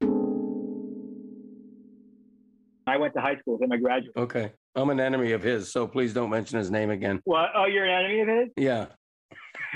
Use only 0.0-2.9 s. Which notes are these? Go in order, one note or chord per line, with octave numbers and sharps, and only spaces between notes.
G#3 B3 C4 D4 G#4 A4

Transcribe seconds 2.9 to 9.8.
I went to high school with him. I graduated. Okay, I'm an enemy of his, so please don't mention his name again. What? Oh, you're an enemy of his? Yeah.